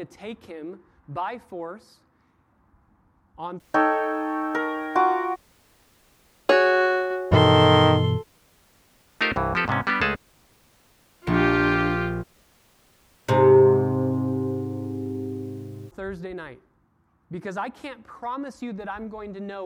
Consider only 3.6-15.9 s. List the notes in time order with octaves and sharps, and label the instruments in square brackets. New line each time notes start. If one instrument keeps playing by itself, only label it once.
[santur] D#4 A4 C#5 G5
A#4
F4 F#4 A#5 D6
[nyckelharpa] F#4 [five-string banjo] G#4 C#5
[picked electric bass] G2 B2 E3 [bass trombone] D#3 [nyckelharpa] A4 C6
[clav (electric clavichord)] A3 D#4 F4 G4 A#4 C5
C2 G2 E3
F3 C4 G4 A4 B4
G#2 C3 B3 C#4
G3 B3 D4 G4
C#2 G#3 A3 G#4 A4 A5
[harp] A#1 C#7 [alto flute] D4 [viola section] F4 G4
[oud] G#2 C3